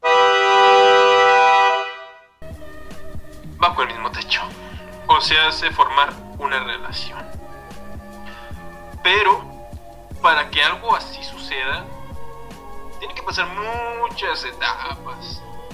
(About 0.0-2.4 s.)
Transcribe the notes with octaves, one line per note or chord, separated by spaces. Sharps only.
G4 B4 E5 B5 D#6